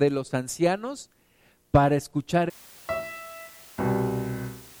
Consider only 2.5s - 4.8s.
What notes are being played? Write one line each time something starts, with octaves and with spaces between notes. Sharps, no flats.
E5
C2 B2 G3